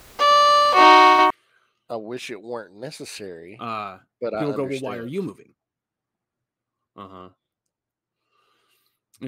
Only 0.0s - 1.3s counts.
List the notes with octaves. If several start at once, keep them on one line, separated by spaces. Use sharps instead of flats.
D5
D#4 F#4